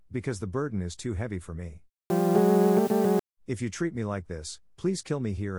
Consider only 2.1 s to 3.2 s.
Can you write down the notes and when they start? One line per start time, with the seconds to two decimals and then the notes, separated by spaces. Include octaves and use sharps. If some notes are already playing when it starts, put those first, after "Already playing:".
Already playing: F3 G3
2.35 F#3 G#3
2.77 G3 A3
2.90 G3 A3
3.04 F#3 G#3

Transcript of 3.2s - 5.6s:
If you treat me like this, please kill me here